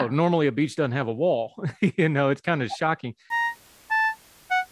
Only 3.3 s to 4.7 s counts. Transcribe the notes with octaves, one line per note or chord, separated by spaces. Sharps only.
A#5
A5
F#5